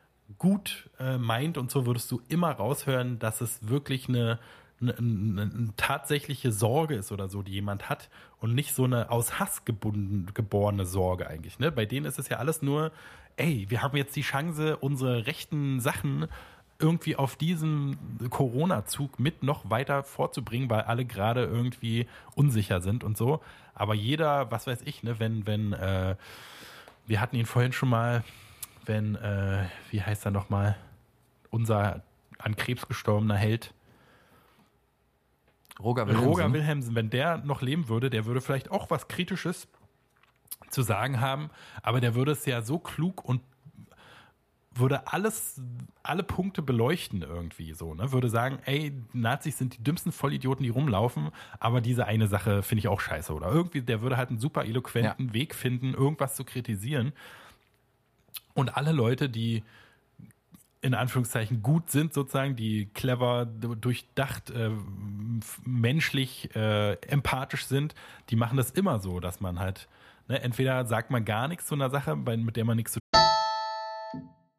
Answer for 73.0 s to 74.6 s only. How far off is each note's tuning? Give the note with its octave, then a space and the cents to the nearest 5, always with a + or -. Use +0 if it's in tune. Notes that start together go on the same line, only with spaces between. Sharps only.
E5 -15 A5 +0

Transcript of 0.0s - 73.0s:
gut äh, meint und so, würdest du immer raushören, dass es wirklich eine, eine, tatsächliche Sorge ist oder so, die jemand hat und nicht so eine aus Hass gebunden, geborene Sorge eigentlich. Ne? Bei denen ist es ja alles nur, ey, wir haben jetzt die Chance, unsere rechten Sachen irgendwie auf diesen Corona-Zug mit noch weiter vorzubringen, weil alle gerade irgendwie unsicher sind und so. Aber jeder, was weiß ich, ne, wenn, wenn, äh, wir hatten ihn vorhin schon mal, wenn, äh, wie heißt er nochmal, unser an Krebs gestorbener Held, Roger Wilhelmsen. Roger Wilhelmsen, wenn der noch leben würde, der würde vielleicht auch was Kritisches zu sagen haben, aber der würde es ja so klug und würde alles, alle Punkte beleuchten irgendwie so, ne? Würde sagen, ey, Nazis sind die dümmsten Vollidioten, die rumlaufen, aber diese eine Sache finde ich auch scheiße. Oder irgendwie, der würde halt einen super eloquenten Weg finden, irgendwas zu kritisieren. Und alle Leute, die in Anführungszeichen gut sind, sozusagen, die clever, durchdacht, äh, menschlich, äh, empathisch sind, die machen das immer so, dass man halt, ne, entweder sagt man gar nichts zu einer Sache, bei, mit der man nichts zu